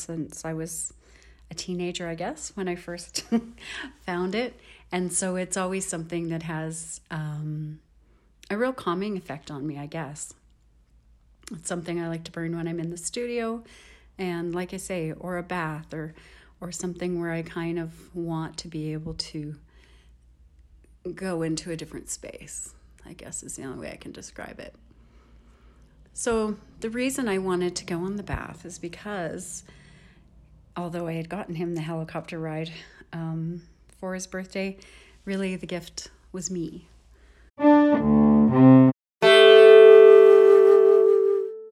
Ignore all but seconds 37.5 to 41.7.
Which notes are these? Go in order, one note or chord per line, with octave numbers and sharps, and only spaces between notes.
D4
D2
C3
A3 G4